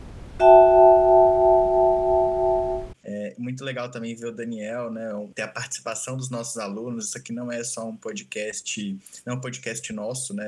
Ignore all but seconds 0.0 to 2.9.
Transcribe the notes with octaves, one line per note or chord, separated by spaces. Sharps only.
F#4 E5 G5 A5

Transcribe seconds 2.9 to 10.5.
É muito legal também ver o Daniel, né? Ter a participação dos nossos alunos. Isso aqui não é só um podcast, não é um podcast nosso, né?